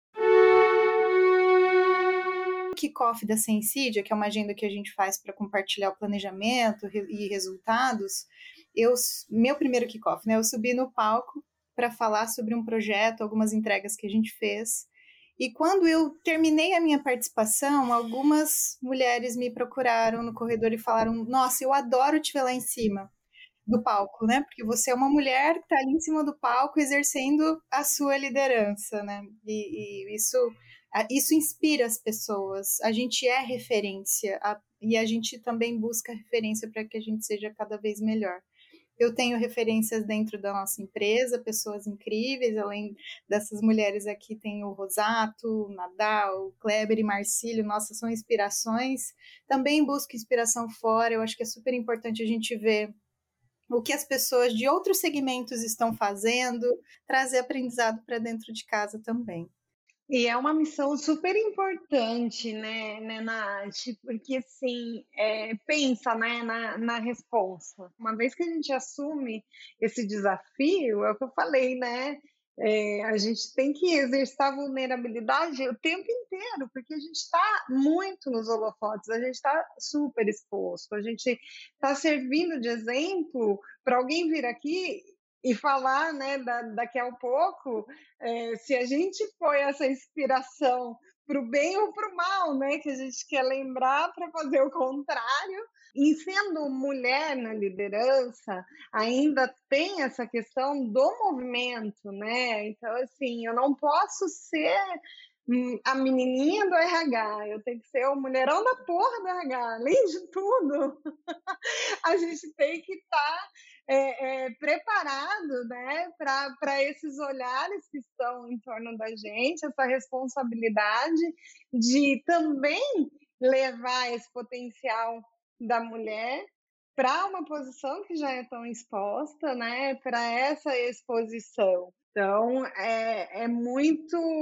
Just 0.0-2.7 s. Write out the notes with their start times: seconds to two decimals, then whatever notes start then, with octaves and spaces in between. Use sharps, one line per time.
0.17 F#4 A4
1.00 F#4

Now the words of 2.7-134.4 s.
kickoff da Sensídia, que é uma agenda que a gente faz para compartilhar o planejamento e resultados. Eu, meu primeiro kickoff, né? Eu subi no palco para falar sobre um projeto, algumas entregas que a gente fez. E quando eu terminei a minha participação, algumas mulheres me procuraram no corredor e falaram: Nossa, eu adoro te ver lá em cima do palco, né? Porque você é uma mulher que está ali em cima do palco exercendo a sua liderança, né? E, e isso, isso inspira as pessoas. A gente é referência a, e a gente também busca referência para que a gente seja cada vez melhor. Eu tenho referências dentro da nossa empresa, pessoas incríveis, além dessas mulheres aqui, tem o Rosato, o Nadal, o Kleber e Marcílio, nossa, são inspirações. Também busco inspiração fora, eu acho que é super importante a gente ver o que as pessoas de outros segmentos estão fazendo, trazer aprendizado para dentro de casa também. E é uma missão super importante, né, né Nath? Porque, assim, é, pensa né, na, na resposta. Uma vez que a gente assume esse desafio, é o que eu falei, né? É, a gente tem que exercitar vulnerabilidade o tempo inteiro, porque a gente está muito nos holofotes, a gente está super exposto, a gente está servindo de exemplo para alguém vir aqui e falar, né, da, daqui a pouco, é, se a gente foi essa inspiração para o bem ou para o mal, né, que a gente quer lembrar para fazer o contrário. E sendo mulher na liderança, ainda tem essa questão do movimento, né? Então, assim, eu não posso ser a menininha do RH, eu tenho que ser o mulherão da porra do RH. Além de tudo, a gente tem que estar tá, é, é, preparado né, para esses olhares que estão em torno da gente, essa responsabilidade de também levar esse potencial da mulher para uma posição que já é tão exposta, né, para essa exposição. Então, é, é muito